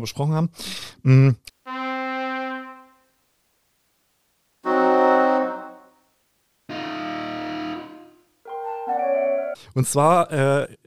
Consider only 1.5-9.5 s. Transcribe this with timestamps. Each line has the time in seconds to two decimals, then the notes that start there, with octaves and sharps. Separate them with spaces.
1.67 C4
4.65 F#3 C4 D#4 F#4
6.70 D#4 F4
8.45 A#4 G5 C6
8.62 A5
8.87 B3 C#4 D5 F#5
8.99 C#5 D7
9.14 E5 F#5
9.38 D5 F6